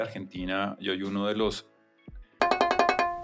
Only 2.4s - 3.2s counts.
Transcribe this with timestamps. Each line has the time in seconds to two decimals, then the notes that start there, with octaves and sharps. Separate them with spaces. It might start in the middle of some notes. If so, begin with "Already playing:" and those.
2.42 F4
2.51 F#4
2.61 F4
2.71 F#4
2.79 F4
2.89 F#4
2.99 F4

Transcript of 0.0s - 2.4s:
de Argentina y hoy uno de los